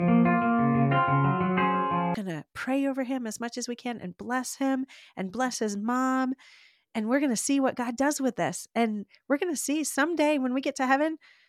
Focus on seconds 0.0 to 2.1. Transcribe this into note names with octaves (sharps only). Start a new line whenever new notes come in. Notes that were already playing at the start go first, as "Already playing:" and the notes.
Already playing: F3
A#3
A#3 F4
A#3
C#3
C#3
C4 F4
C#3
F#3
F#3
C#4 G#4 C5
C#4
F3